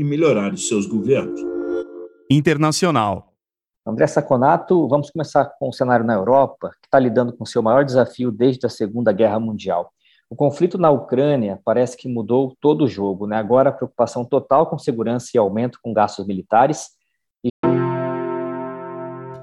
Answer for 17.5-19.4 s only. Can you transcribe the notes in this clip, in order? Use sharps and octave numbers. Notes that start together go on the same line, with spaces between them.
C3 F3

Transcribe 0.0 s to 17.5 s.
melhorar os seus governos. Internacional. André Saconato, vamos começar com o cenário na Europa, que está lidando com seu maior desafio desde a Segunda Guerra Mundial. O conflito na Ucrânia parece que mudou todo o jogo, né? Agora preocupação total com segurança e aumento com gastos militares, e